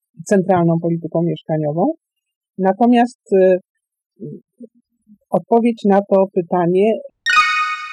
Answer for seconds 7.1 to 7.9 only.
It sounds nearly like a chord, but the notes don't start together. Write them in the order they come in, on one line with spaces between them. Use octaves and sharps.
A#6 F#6 D#7 D#6 C#7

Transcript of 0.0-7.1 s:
centralną polityką mieszkaniową. Natomiast e, Odpowiedź na to pytanie